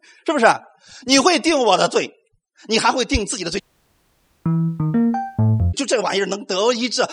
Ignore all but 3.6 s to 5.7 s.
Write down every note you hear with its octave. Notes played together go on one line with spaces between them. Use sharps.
E3
D#3
A#3
G5
A2
F2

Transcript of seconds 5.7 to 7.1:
就这玩意儿能得医治？